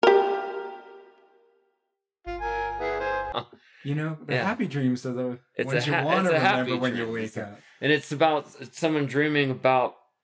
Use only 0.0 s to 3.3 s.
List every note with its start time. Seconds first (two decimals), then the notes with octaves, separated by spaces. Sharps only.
0.03 G4 A#4
2.27 G1 F4
2.41 A#4 G#5
2.80 B3 E4 G#4
3.00 C5 G#5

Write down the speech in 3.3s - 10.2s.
You know, the Yeah. happy dreams are the It's ones a you want to remember when you wake up. and it's about someone dreaming about